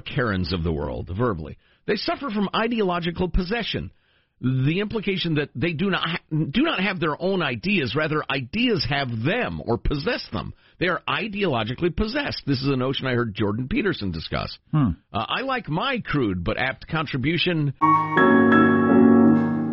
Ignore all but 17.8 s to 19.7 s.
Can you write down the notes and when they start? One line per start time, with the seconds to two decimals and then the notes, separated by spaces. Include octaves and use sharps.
17.81 D#3 A#5 C#6
18.16 F#3 A#3 C#4 E6 G#6
18.52 D#3 E6 G#6
18.88 F#3 A#3 C#4
19.23 D#3